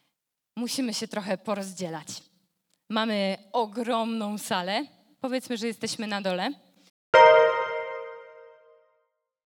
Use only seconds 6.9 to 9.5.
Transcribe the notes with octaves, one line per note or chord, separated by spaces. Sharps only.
A#4 C5 D#5 C6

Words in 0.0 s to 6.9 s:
Musimy się trochę porozdzielać. Mamy ogromną salę. Powiedzmy, że jesteśmy na dole